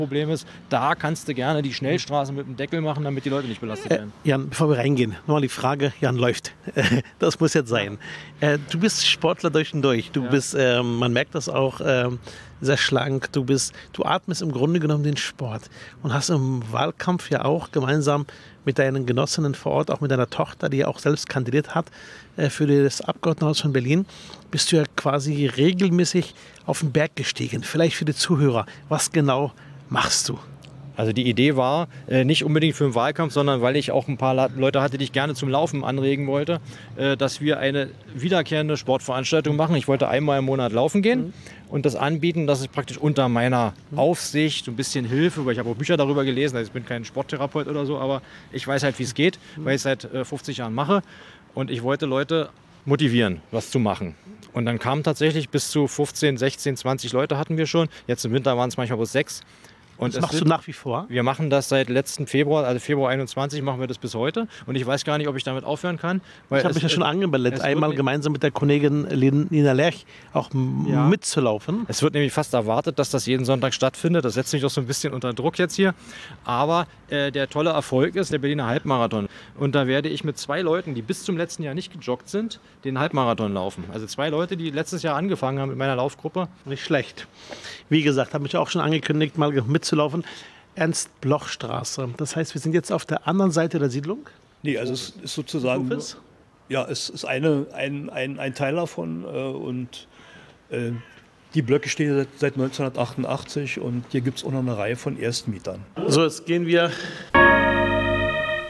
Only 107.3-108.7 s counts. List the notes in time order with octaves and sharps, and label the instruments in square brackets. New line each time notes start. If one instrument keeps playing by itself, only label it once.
[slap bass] G1 A3 C#4 [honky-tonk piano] F4 A#5 [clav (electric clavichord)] C#5 [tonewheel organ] D#5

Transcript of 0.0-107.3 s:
Problem ist. Da kannst du gerne die Schnellstraße mit dem Deckel machen, damit die Leute nicht belastet Äh, werden. Jan, bevor wir reingehen, nochmal die Frage, Jan läuft. Das muss jetzt sein. Äh, du bist Sportler durch und durch. Du bist, ähm, man merkt das auch, ähm, sehr schlank. Du bist, du atmest im Grunde genommen den Sport und hast im Wahlkampf ja auch gemeinsam mit deinen Genossinnen vor Ort, auch mit deiner Tochter, die ja auch selbst kandidiert hat äh, für das Abgeordnetenhaus von Berlin, bist du ja quasi regelmäßig auf den Berg gestiegen. Vielleicht für die Zuhörer, was genau machst du? Also die Idee war, äh, nicht unbedingt für den Wahlkampf, sondern weil ich auch ein paar Leute hatte, die ich gerne zum Laufen anregen wollte, äh, dass wir eine wiederkehrende Sportveranstaltung machen. Ich wollte einmal im Monat laufen gehen und das anbieten, dass ich praktisch unter meiner Aufsicht ein bisschen Hilfe, weil ich habe auch Bücher darüber gelesen, also ich bin kein Sporttherapeut oder so, aber ich weiß halt, wie es geht, weil ich es seit äh, 50 Jahren mache und ich wollte Leute motivieren, was zu machen. Und dann kamen tatsächlich bis zu 15, 16, 20 Leute hatten wir schon. Jetzt im Winter waren es manchmal bloß sechs. Und Das machst sind- du nach wie vor? wir machen das seit letzten Februar, also Februar 21 machen wir das bis heute. Und ich weiß gar nicht, ob ich damit aufhören kann. Weil Ich habe mich ja schon angemeldet, wird einmal gemeinsam mit der Kollegin Nina Lerch auch Ja. mitzulaufen. Es wird nämlich fast erwartet, dass das jeden Sonntag stattfindet. Das setzt mich doch so ein bisschen unter Druck jetzt hier. Aber äh, der tolle Erfolg ist der Berliner Halbmarathon. Und da werde ich mit zwei Leuten, die bis zum letzten Jahr nicht gejoggt sind, den Halbmarathon laufen. Also zwei Leute, die letztes Jahr angefangen haben mit meiner Laufgruppe. Nicht schlecht. Wie gesagt, habe mich auch schon angekündigt, mal mitzulaufen. Ernst-Bloch-Straße. Das heißt, wir sind jetzt auf der anderen Seite der Siedlung. Nee, also es ist sozusagen. Hofes? Ja, es ist eine, ein, ein, ein Teil davon äh, und äh, die Blöcke stehen seit, seit 1988 und hier gibt es auch noch eine Reihe von Erstmietern. So, jetzt gehen wir